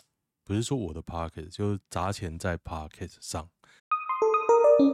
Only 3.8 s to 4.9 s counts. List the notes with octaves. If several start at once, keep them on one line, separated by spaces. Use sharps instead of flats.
D#6
C6
A4
D#6
A#4
D5
C#4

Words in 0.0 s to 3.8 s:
不是说我的 podcast 就是砸钱在 podcast 上，